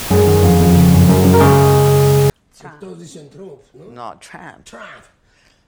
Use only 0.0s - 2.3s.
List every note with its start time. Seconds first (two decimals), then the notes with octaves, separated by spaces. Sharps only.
0.11 F#2 G#3 G#4
0.27 D#3
0.43 F2
0.60 F2
0.76 C#3
0.92 F#2
1.09 F#2
1.25 F#2
1.34 A#4
1.41 C#3 G#3 G#4